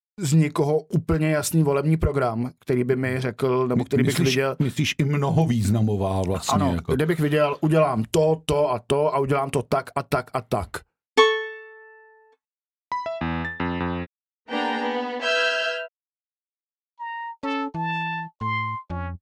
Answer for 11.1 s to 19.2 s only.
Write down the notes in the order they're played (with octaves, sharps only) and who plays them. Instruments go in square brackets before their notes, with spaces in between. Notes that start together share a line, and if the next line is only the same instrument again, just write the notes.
[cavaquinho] A4 C#6
[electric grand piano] B5
E5
E2
A6
F2
F2
[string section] A#3 B3 D4 G#4 G5 A#5
B3
B4 E5 E6 F6 G6 G#6
[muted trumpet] A#5
[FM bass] C#4 [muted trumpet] A4
[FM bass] E3 [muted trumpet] A5
[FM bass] A2 [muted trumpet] C6
[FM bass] F2 [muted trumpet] C#4